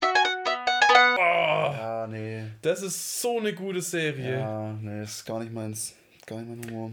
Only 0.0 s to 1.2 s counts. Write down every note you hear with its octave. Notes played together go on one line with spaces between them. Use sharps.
F#4 E5
G#5
F#5
B3 E5
F#5
G#5
B3
F#5